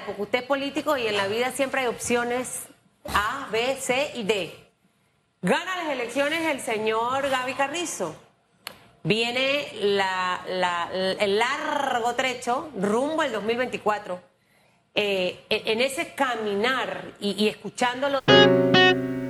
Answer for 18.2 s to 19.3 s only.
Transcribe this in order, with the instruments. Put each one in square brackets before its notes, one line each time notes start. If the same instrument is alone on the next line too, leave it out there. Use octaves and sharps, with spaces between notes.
[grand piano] C3 F#3 C#4 [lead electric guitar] G#4
[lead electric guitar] F#4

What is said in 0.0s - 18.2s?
porque usted es político y en la vida siempre hay opciones A, B, C y D. Gana las elecciones el señor Gaby Carrizo. Viene la- la- el largo trecho rumbo al 2024. Eh, en ese caminar y, y escuchándolo